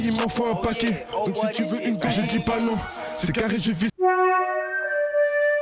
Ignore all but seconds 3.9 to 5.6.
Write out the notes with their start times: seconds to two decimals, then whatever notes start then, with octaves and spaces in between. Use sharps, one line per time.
4.00 F#4
4.40 D#5
4.62 G6
4.84 D5
5.12 D5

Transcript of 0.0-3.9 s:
il m'en faut un paquet. Donc si tu veux une que je dis pas non. C'est carré, je vis